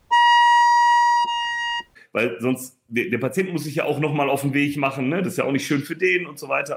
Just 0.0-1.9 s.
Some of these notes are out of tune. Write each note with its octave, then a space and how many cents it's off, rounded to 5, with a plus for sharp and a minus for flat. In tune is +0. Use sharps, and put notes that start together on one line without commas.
A#5 +40
A#5 +25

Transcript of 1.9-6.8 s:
weil sonst, der, der Patient muss sich ja auch nochmal auf den Weg machen, ne? Das ist ja auch nicht schön für den und so weiter.